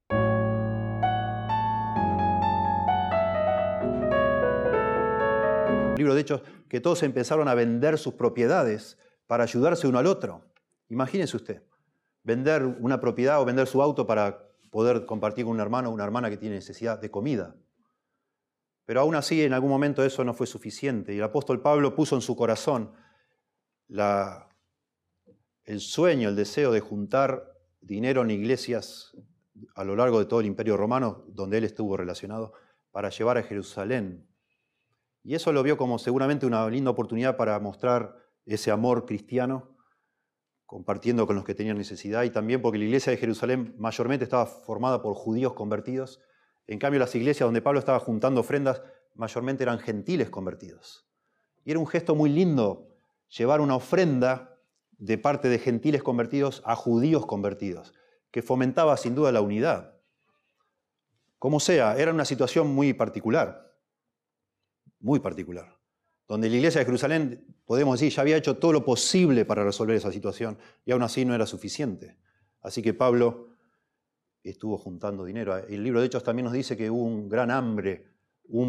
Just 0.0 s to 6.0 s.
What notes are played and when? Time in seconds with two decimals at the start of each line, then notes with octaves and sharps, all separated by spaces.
0.10 A1 A2 F#3 C#5
1.03 F#5
1.49 A5
1.95 F#1 F#2 E3 G#3 G#5
2.19 G#5
2.42 A5
2.64 G#5
2.88 F#5
3.11 E5
3.34 D#5
3.47 F#5
3.57 E5
3.81 C#2 B2 F#3 E5
4.02 D#5
4.11 C#5
4.42 B4
4.65 B4
4.73 A4
4.96 A4
5.20 C#5
5.43 D#5
5.66 C#2 B2 G#3 C#5